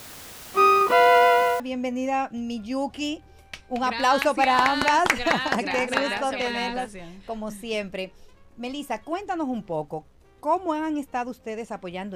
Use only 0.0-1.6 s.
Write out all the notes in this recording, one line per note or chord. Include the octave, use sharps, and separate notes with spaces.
G4 D#6
B4 F5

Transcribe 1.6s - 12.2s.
bienvenida Miyuki. Un aplauso para ambas. Gracias, Qué gusto tenerlas, como siempre. Melissa, cuéntanos un poco, ¿cómo han estado ustedes apoyando